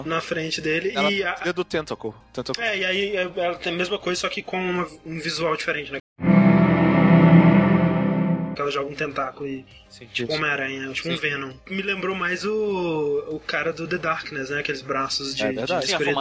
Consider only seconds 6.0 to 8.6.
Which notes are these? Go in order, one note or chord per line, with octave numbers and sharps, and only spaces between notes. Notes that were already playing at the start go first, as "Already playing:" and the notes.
F2 C3 E3 F#3 G3 D4